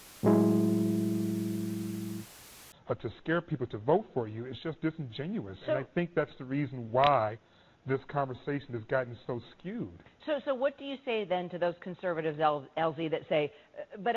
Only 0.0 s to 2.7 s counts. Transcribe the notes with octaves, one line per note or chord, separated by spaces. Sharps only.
A2 F#3 G#3 E4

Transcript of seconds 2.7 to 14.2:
or to scare people to vote for you is just disingenuous. So, and I think that's the reason why this conversation has gotten so skewed. So, so what do you say then to those conservatives, LZ, that say, uh, but